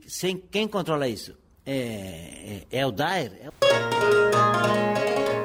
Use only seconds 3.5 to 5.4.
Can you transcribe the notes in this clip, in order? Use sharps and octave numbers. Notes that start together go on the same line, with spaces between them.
C#5
A#2 A#4
A#4
G#3
A#4
A#2 G#4
F4
G#3
C#4
G#3 C#4
A#3
C#4
A#2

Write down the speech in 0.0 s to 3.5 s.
sem, quem controla isso? É, é, é o DAER? É